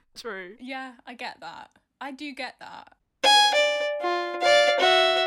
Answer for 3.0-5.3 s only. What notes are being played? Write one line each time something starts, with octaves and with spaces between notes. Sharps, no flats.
G#5
D5
F4
D5 F5
F#4 E5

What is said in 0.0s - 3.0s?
True. Yeah, I get that. I do get that.